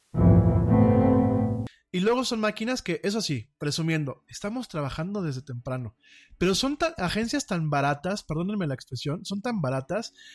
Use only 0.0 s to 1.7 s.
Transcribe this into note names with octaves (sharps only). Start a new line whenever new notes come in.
G1 C2 F2 A2 E3
A1 G2 C3 A3 B3 C4